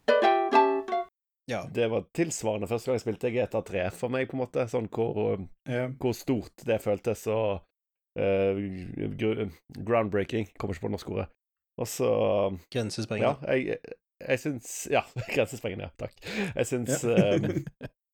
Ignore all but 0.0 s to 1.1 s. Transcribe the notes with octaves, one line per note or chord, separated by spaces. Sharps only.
B4 D5 D#5
F4 G4 E5 G5
C#4 G4 E5 A5
F#4 F5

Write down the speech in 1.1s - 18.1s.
Ja. det var tilsvarende første gang jeg spilte GTA3 for meg, på en måte. Sånn hvor, Ja. hvor stort det føltes, og uh, groundbreaking. Kommer ikke på det norske ordet. Og så Grensesprengende. Ja, jeg, jeg syns Ja, grensesprengende, ja. Takk. Jeg syns eh,